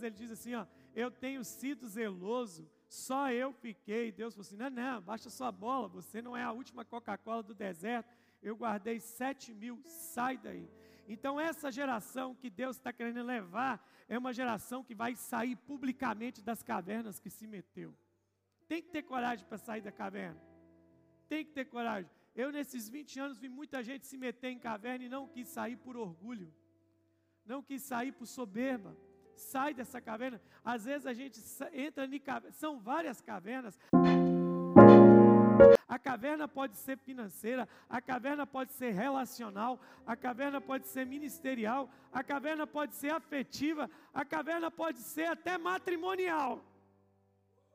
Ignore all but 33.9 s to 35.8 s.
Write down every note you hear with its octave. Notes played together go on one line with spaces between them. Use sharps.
F3 C4 F4
A#2 G#3 C#4 F4 A#4
A#4 C#5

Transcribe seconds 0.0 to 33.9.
Ele diz assim: ó, eu tenho sido zeloso, só eu fiquei. Deus falou assim: não, não, baixa sua bola, você não é a última Coca-Cola do deserto. Eu guardei sete mil, sai daí. Então, essa geração que Deus está querendo levar é uma geração que vai sair publicamente das cavernas que se meteu. Tem que ter coragem para sair da caverna. Tem que ter coragem. Eu, nesses 20 anos, vi muita gente se meter em caverna e não quis sair por orgulho, não quis sair por soberba sai dessa caverna. Às vezes a gente entra em caverna, são várias cavernas.